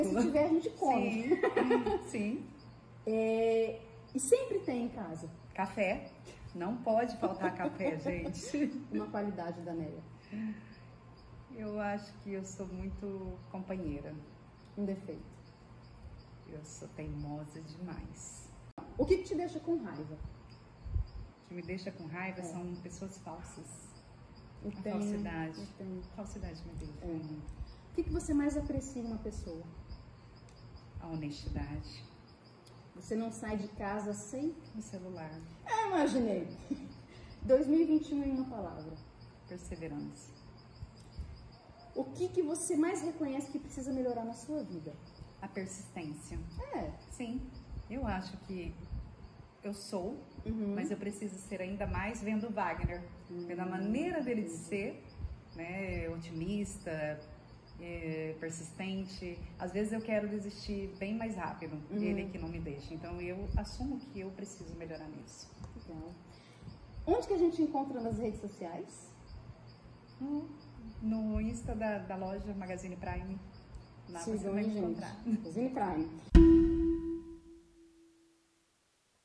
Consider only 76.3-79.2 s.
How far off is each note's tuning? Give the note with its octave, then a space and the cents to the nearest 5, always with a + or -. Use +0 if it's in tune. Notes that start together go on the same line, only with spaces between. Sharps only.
E4 +10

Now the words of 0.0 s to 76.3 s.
Porque se tiver, a gente come. Sim, sim. É, e sempre tem em casa Café. Não pode faltar café, gente. uma qualidade da Neia, Eu acho que eu sou muito companheira. um defeito. Eu sou teimosa demais. O que, que te deixa com raiva? O que me deixa com raiva É. são pessoas falsas. A Entendo, falsidade. entendo. Falsidade me deixa. É. O que, que você mais aprecia em uma pessoa? A honestidade. Você não sai de casa sem. O celular. Ah, imaginei! 2021 em uma palavra. Perseverança. O que, que você mais reconhece que precisa melhorar na sua vida? A persistência. É. Sim, eu acho que eu sou, Uhum. mas eu preciso ser ainda mais vendo o Wagner, vendo a maneira dele de ser, né, otimista, é, persistente. Às vezes eu quero desistir bem mais rápido, Uhum. ele que não me deixa. Então eu assumo que eu preciso melhorar nisso. Legal. Onde que a gente encontra nas redes sociais? No, no Insta da, da loja Magazine Prime. Lá você Sigam, vai me gente? encontrar. Zine Prime.